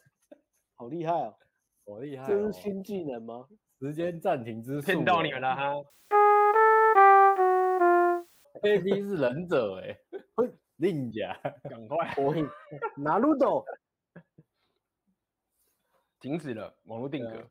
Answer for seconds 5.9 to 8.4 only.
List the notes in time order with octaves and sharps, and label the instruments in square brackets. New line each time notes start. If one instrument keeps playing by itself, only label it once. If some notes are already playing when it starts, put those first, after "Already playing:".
[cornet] G#4
A4
G4
F#4
F4